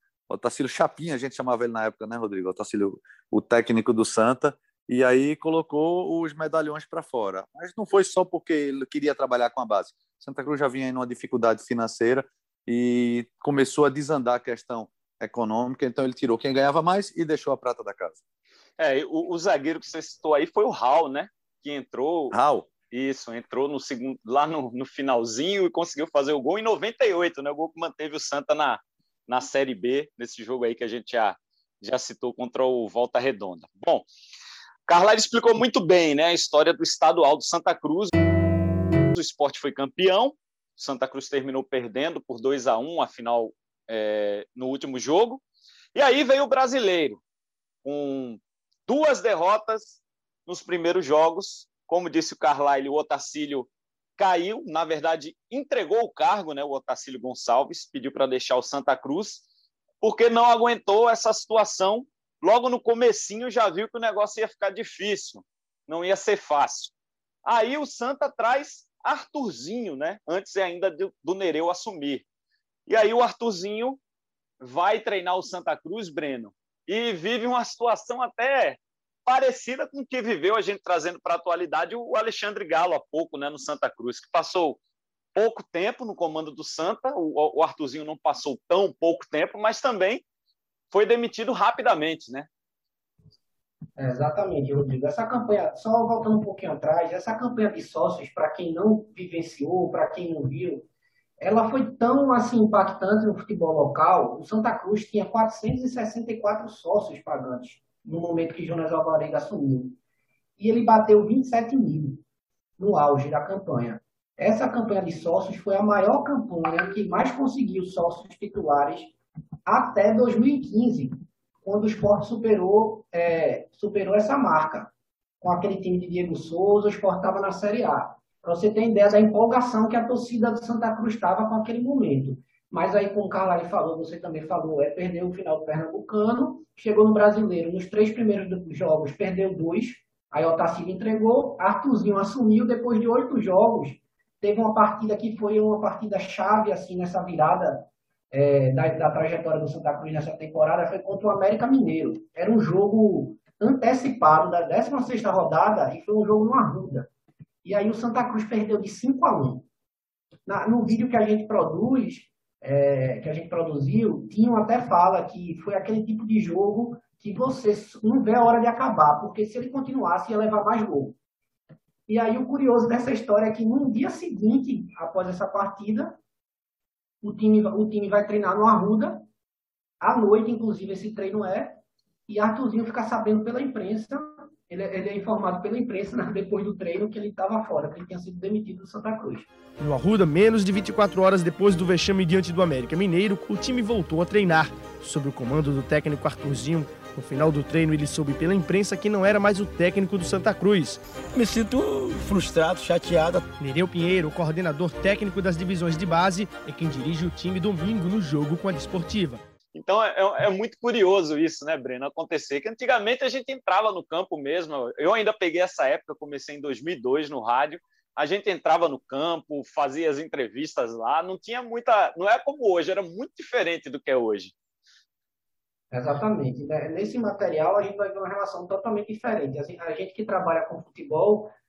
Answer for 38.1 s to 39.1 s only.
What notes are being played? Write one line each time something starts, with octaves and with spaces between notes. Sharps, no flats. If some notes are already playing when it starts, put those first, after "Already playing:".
F#2 E3 E4
C#3 E3 E4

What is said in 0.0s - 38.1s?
Otacílio Chapinha, a gente chamava ele na época, né, Rodrigo? Otacílio, o técnico do Santa, e aí colocou os medalhões para fora. Mas não foi só porque ele queria trabalhar com a base. Santa Cruz já vinha em uma dificuldade financeira e começou a desandar a questão econômica, então ele tirou quem ganhava mais e deixou a prata da casa. É, o, o zagueiro que você citou aí foi o Raul, né? Que entrou. Raul. Isso, entrou no segundo, lá no, no finalzinho e conseguiu fazer o gol em 98, né? O gol que manteve o Santa na, na Série B, nesse jogo aí que a gente já, já citou contra o Volta Redonda. Bom, Carlyle explicou muito bem né, a história do estadual do Santa Cruz.